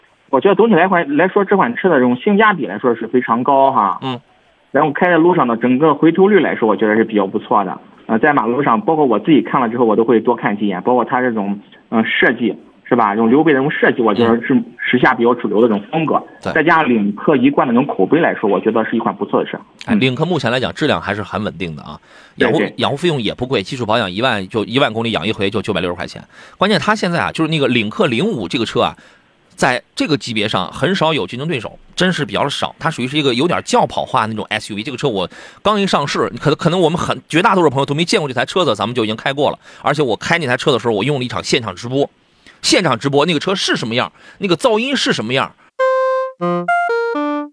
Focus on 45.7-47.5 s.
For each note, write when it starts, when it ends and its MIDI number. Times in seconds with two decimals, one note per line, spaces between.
45.80 46.26 72
46.41 46.61 53
46.69 46.84 77
46.89 47.11 70
47.15 47.42 62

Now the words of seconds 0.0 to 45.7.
我觉得总体来款来说，这款车的这种性价比来说是非常高哈。嗯，然后开在路上的整个回头率来说，我觉得是比较不错的。呃，在马路上，包括我自己看了之后，我都会多看几眼。包括它这种，嗯，设计是吧？用溜背的这种设计，我觉得是时下比较主流的这种风格。再加上领克一贯的那种口碑来说，我觉得是一款不错的车。哎，领克目前来讲质量还是很稳定的啊，养护养护费用也不贵，基础保养一万就一万公里养一回就九百六十块钱。关键它现在啊，就是那个领克零五这个车啊。在这个级别上很少有竞争对手，真是比较少。它属于是一个有点轿跑化那种 SUV。这个车我刚一上市，可能可能我们很绝大多数朋友都没见过这台车子，咱们就已经开过了。而且我开那台车的时候，我用了一场现场直播，现场直播那个车是什么样，那个噪音是什么样，